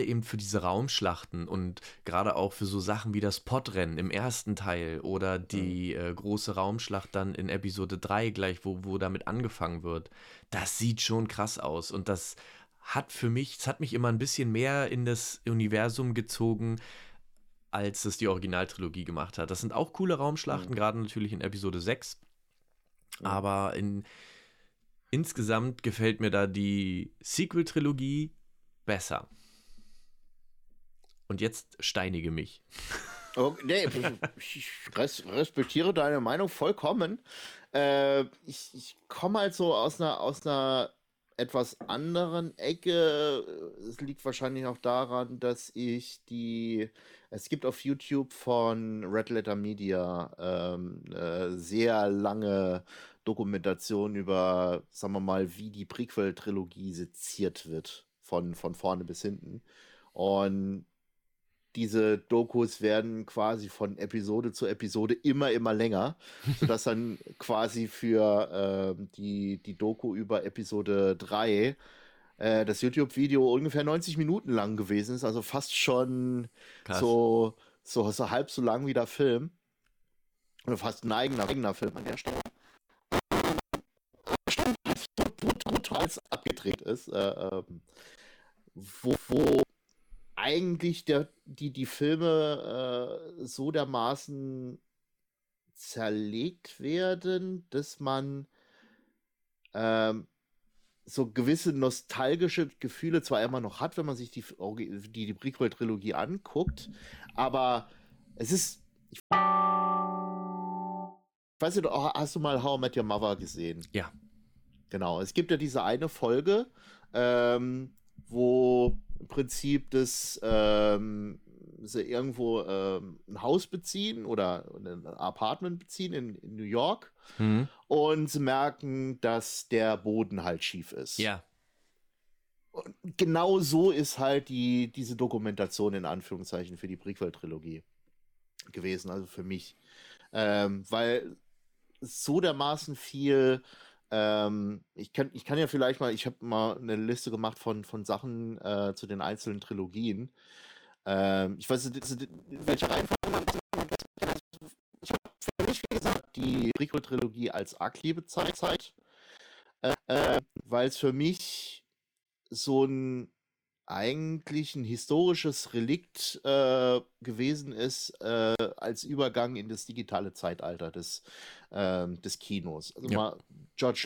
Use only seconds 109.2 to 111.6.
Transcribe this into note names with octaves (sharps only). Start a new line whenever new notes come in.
F#3 D4 G4